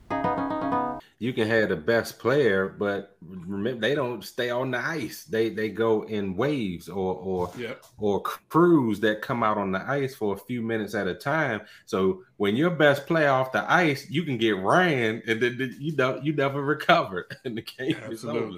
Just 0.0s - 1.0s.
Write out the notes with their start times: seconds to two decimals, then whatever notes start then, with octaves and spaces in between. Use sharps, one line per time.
0.10 C#3 D#4 G#4
0.24 B3 D#4
0.37 B3 C#4
0.50 D#4
0.61 C#3 C#4
0.72 B3 D#4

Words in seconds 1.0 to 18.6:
you can have the best player, but remember they don't stay on the ice. They they go in waves or or yep. or crews that come out on the ice for a few minutes at a time. So when your best player off the ice, you can get ran and then you don't you never recover and the game Absolutely.